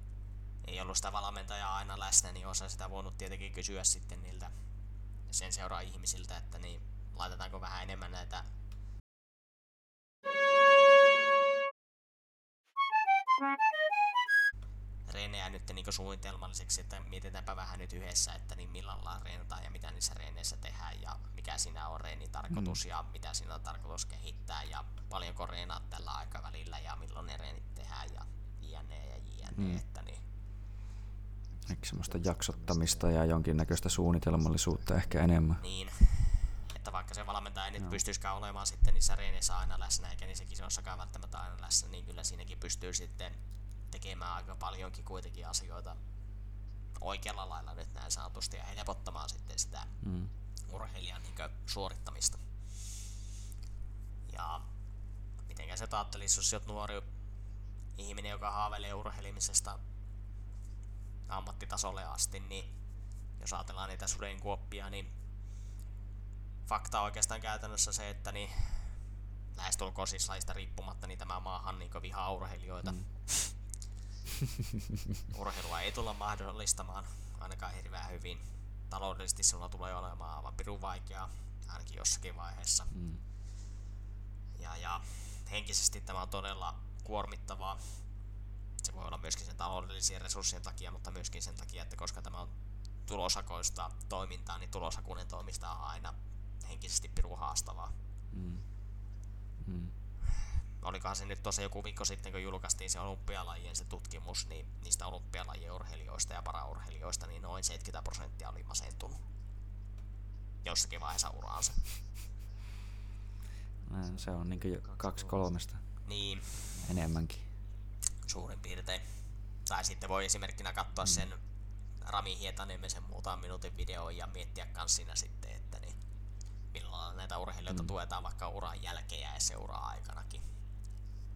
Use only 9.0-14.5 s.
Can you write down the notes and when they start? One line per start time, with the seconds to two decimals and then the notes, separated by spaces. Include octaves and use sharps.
10.28 C#5
12.77 C#6
12.91 A5
13.06 G5
13.27 C6
13.40 C#4
13.59 A5
13.73 D#5
13.90 G#5
14.15 B5
14.28 G#6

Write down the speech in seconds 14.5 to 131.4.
reenejä nyt niin suunnitelmalliseksi, että mietitäänpä vähän nyt yhdessä, että niin millä lailla reenataan ja mitä niissä reeneissä tehdään ja mikä siinä on reenin tarkoitus mm. ja mitä siinä on tarkoitus kehittää ja paljonko reenaat tällä aikavälillä ja milloin ne reenit tehdään ja jne ja jne, mm. että niin Eikö semmoista jaksottamista ja jonkinnäköistä suunnitelmallisuutta ehkä enemmän? Niin, että vaikka se valmentaja ei nyt no. pystyisikään olemaan sitten niissä reeneissä aina läsnä, eikä niissä kisoissakaan välttämättä aina läsnä, niin kyllä siinäkin pystyy sitten tekemään aika paljonkin kuitenkin asioita oikealla lailla nyt näin sanotusti ja helpottamaan sitten sitä mm. urheilijan niin suorittamista. Ja mitenkä se ajattelisi, jos olet nuori ihminen, joka haaveilee urheilemisesta ammattitasolle asti, niin jos ajatellaan niitä sudenkuoppia, niin fakta on oikeastaan käytännössä se, että niin lähestulkoon siis laista riippumatta, niin tämä maahan niin vihaa urheilijoita. Mm. Urheilua ei tulla mahdollistamaan ainakaan hirveän hyvin. Taloudellisesti sinulla tulee olemaan aivan pirun vaikeaa, ainakin jossakin vaiheessa. Mm. Ja, ja henkisesti tämä on todella kuormittavaa. Se voi olla myöskin sen taloudellisien resurssien takia, mutta myöskin sen takia, että koska tämä on tulosakoista toimintaa, niin tulosakunen toimista on aina henkisesti pirun haastavaa. Mm. Mm olikohan se nyt tuossa joku viikko sitten, kun julkaistiin se olympialajien se tutkimus, niin niistä olympialajien urheilijoista ja paraurheilijoista, niin noin 70 prosenttia oli masentunut jossakin vaiheessa uraansa. Se on niin kaksi kolmesta. Niin. Enemmänkin. Suurin piirtein. Tai sitten voi esimerkkinä katsoa mm. sen Rami Hietaniemen muutaman minuutin videon ja miettiä kans siinä sitten, että niin, milloin näitä urheilijoita mm. tuetaan vaikka uran jälkeen ja seuraa aikanakin.